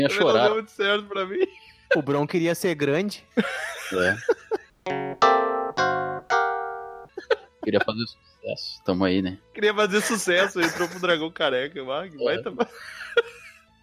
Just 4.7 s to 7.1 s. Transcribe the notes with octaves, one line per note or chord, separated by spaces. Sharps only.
C#3 F#3
A#3 C4 G4 A4 D5 E5
G1 F#4 C5 F5
G4 A#4 F5 F#5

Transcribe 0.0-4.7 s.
não chorar. deu muito certo pra mim. O Bron queria ser grande. É.